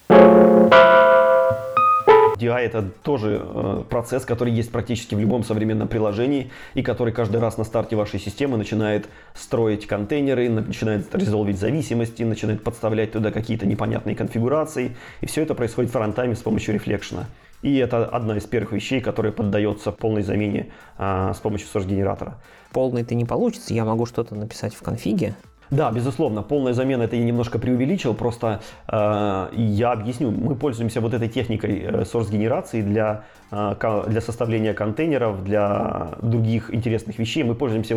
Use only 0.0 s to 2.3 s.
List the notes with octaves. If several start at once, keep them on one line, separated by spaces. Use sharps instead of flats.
F#3 A3 F4 G#4 C5 C#5
C5 E5 B5 D6 F6 F#6
D#6
G#4 A4 B5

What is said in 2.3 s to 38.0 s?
DI это тоже э, процесс, который есть практически в любом современном приложении и который каждый раз на старте вашей системы начинает строить контейнеры, начинает резолвить зависимости, начинает подставлять туда какие-то непонятные конфигурации. И все это происходит в фронтайме с помощью рефлекшена. И это одна из первых вещей, которая поддается полной замене а, с помощью source-генератора. Полный ты не получится, я могу что-то написать в конфиге, Да, безусловно, полная замена это я немножко преувеличил, просто э, я объясню, мы пользуемся вот этой техникой э, source-генерации для, э, для составления контейнеров, для других интересных вещей, мы пользуемся